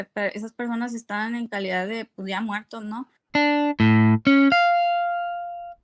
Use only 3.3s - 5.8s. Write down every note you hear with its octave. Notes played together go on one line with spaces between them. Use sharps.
D4
A2
C#4
F5